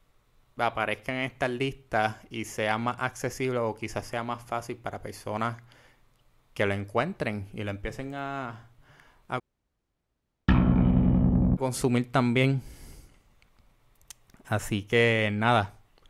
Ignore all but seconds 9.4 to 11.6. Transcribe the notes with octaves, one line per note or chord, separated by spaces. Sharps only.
F1 B1